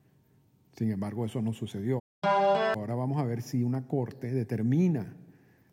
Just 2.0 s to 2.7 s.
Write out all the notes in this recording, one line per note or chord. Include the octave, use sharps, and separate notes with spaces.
G3
A3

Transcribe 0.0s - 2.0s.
Sin embargo, eso no sucedió.